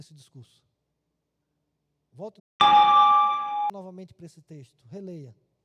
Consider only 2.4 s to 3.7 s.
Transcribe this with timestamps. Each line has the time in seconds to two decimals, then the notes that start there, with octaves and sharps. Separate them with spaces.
2.61 G#5 D6